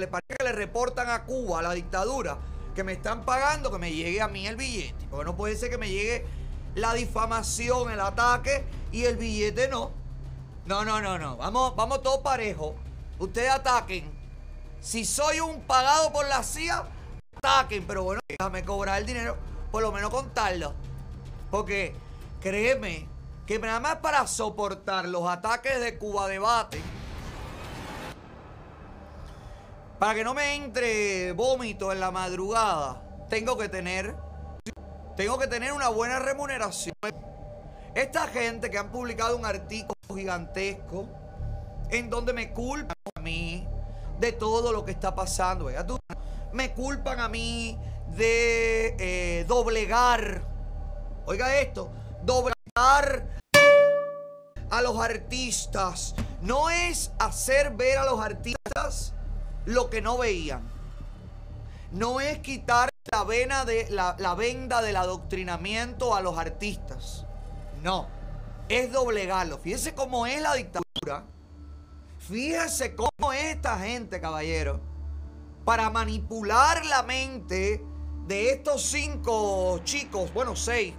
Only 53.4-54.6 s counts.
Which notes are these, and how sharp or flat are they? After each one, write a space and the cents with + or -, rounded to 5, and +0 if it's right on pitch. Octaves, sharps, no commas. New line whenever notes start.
D5 -35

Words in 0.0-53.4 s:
le parece que le reportan a Cuba, a la dictadura, que me están pagando, que me llegue a mí el billete. Porque no puede ser que me llegue la difamación, el ataque y el billete no. No, no, no, no. Vamos, vamos todos parejos. Ustedes ataquen. Si soy un pagado por la CIA, ataquen. Pero bueno, déjame cobrar el dinero, por lo menos contarlo. Porque, créeme, que nada más para soportar los ataques de Cuba Debate, para que no me entre vómito en la madrugada, tengo que tener, tengo que tener una buena remuneración. Esta gente que han publicado un artículo gigantesco en donde me culpan a mí de todo lo que está pasando. me culpan a mí de eh, doblegar. Oiga esto, doblegar